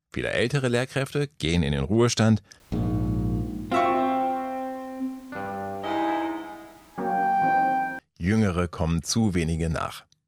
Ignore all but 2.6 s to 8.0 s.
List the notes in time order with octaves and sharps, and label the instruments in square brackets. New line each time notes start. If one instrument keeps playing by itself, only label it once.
[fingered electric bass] A#1 G#2
[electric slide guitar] C4 [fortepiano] F4 E5 C#6
[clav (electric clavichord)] G2 D4
[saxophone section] E2 G#2 D#5 [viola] E4 [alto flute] G#5
[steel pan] F#3 A#3 C#4 [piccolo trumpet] G5
[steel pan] E3 C4 D#4